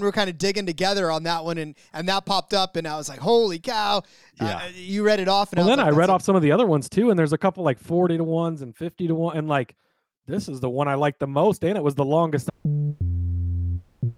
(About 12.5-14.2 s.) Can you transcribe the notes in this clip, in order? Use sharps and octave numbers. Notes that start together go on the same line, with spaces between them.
D3
F2
A#2